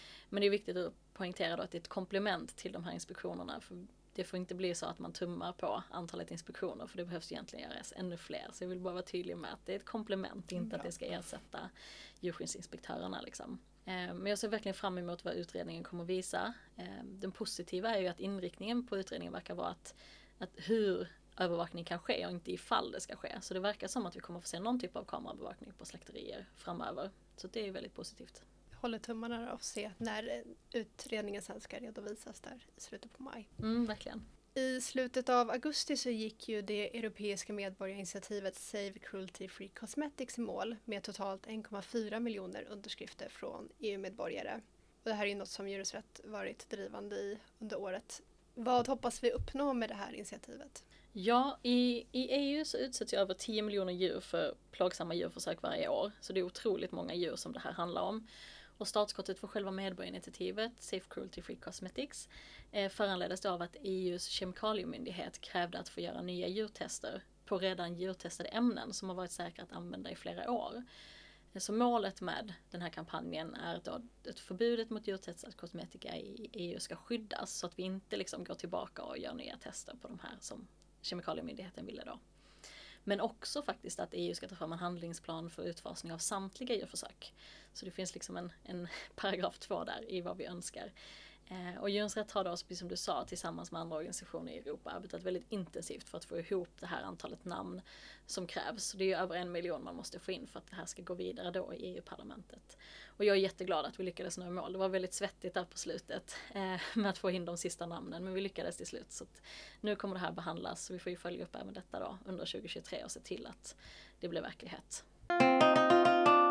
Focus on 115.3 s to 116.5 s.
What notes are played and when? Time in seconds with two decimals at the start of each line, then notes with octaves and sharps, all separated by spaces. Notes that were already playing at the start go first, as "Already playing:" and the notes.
Already playing: F4
115.40 C4
115.61 D#4
115.76 D#4
115.90 F4
116.05 F4
116.26 D4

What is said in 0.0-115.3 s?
Men det är viktigt att poängtera då att det är ett komplement till de här inspektionerna. För det får inte bli så att man tummar på antalet inspektioner för det behövs egentligen göras ännu fler. Så jag vill bara vara tydlig med att det är ett komplement, inte Bra. att det ska ersätta djurskyddsinspektörerna. Liksom. Eh, men jag ser verkligen fram emot vad utredningen kommer visa. Eh, den positiva är ju att inriktningen på utredningen verkar vara att, att hur övervakning kan ske och inte ifall det ska ske. Så det verkar som att vi kommer få se någon typ av kamerabevakning på slakterier framöver. Så det är väldigt positivt. Håller tummarna och se när utredningen sen ska redovisas där i slutet på maj. Mm, verkligen. I slutet av augusti så gick ju det europeiska medborgarinitiativet Save Cruelty Free Cosmetics i mål med totalt 1,4 miljoner underskrifter från EU-medborgare. Och det här är ju något som Djurrätt varit drivande i under året. Vad hoppas vi uppnå med det här initiativet? Ja, i, i EU så utsätts ju över 10 miljoner djur för plågsamma djurförsök varje år. Så det är otroligt många djur som det här handlar om. Och startskottet för själva medborgarinitiativet, Safe Cruelty Free Cosmetics, eh, föranleddes av att EUs kemikaliemyndighet krävde att få göra nya djurtester på redan djurtestade ämnen som har varit säkra att använda i flera år. Eh, så målet med den här kampanjen är att, att förbudet mot djurtestad kosmetika i EU ska skyddas så att vi inte liksom går tillbaka och gör nya tester på de här som Kemikaliemyndigheten ville då. Men också faktiskt att EU ska ta fram en handlingsplan för utfasning av samtliga djurförsök. Så det finns liksom en, en paragraf två där i vad vi önskar. Eh, och Djurens Rätt har då, precis som du sa, tillsammans med andra organisationer i Europa arbetat väldigt intensivt för att få ihop det här antalet namn som krävs. Det är ju över en miljon man måste få in för att det här ska gå vidare då i EU-parlamentet. Och jag är jätteglad att vi lyckades nå i mål. Det var väldigt svettigt där på slutet eh, med att få in de sista namnen, men vi lyckades till slut. Så nu kommer det här behandlas och vi får ju följa upp även detta då under 2023 och se till att det blir verklighet.